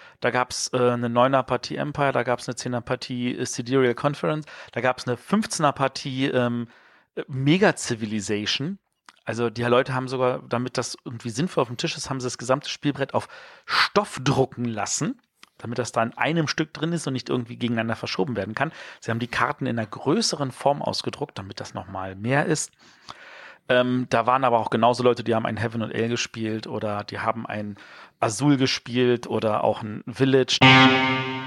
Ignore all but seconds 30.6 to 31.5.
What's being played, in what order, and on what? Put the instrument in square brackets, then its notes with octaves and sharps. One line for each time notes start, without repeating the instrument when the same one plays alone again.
[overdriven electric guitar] C3